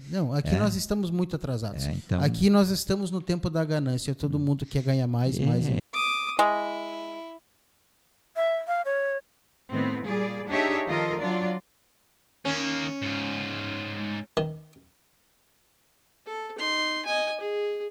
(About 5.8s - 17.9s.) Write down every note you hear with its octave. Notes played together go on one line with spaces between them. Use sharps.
D6 D#6
G#3 E4
E5
F5
C#5
A2 D#3 B3 C4
A#2 G3 G#4 D5
D4 D#4 G4 G#4 C#5 E5
D#3 F3 F4 A4 A#4 D#5
F#3 D4 F4 D5
D#3 A#3 C#4
G#2 F4
D#3
A4
D#4 C6
D#5 G#5
G#4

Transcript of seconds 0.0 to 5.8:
Não, aqui é. nós estamos muito atrasados. É, então... Aqui nós estamos no tempo da ganância. Todo mundo quer ganhar mais, mais e é,